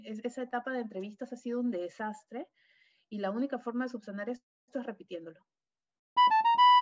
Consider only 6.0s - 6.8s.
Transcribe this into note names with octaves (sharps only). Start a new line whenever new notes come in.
B5
A5
A#5
B5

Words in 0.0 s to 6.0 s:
esa etapa de entrevistas ha sido un desastre y la única forma de subsanar esto es repitiéndolo.